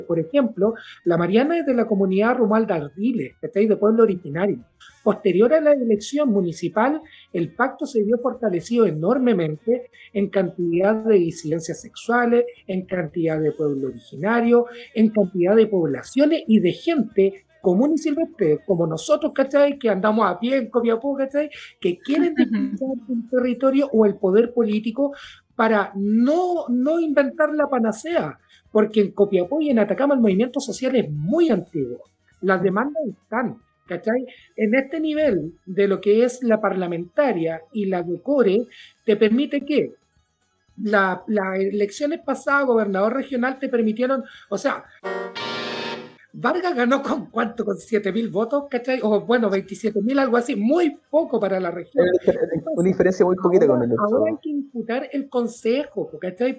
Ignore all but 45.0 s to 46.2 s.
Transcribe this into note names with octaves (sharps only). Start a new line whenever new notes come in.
F#3 G3 A#3
D#2 G#2 B2 A#4 D5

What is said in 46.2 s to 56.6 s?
Vargas ganó con cuánto, con 7 mil votos, ¿cachai? O bueno, 27 mil, algo así, muy poco para la región. una diferencia muy poquita con el Ahora hay que imputar el consejo, ¿cachai?